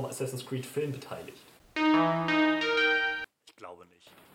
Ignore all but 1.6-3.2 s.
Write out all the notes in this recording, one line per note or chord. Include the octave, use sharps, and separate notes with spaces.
D#4
E3
D#4
A#4
G5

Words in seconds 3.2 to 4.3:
Ich glaube nicht. Ich